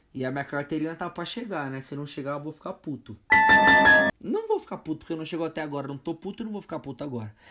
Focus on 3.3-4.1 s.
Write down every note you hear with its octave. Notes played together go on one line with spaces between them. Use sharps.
A5 B6
A6
A6
G#6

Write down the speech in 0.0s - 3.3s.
e a minha carteirinha tá pra chegar, né? Se não chegar, eu vou ficar puto.